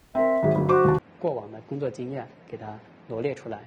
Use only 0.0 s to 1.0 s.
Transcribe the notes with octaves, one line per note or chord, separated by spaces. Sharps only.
C4 A#4 E5
G#1 F#3 G#3
G1 F#3
F#4 C5 D6
D#2 C3 A5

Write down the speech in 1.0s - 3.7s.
过往的工作经验给它罗列出来。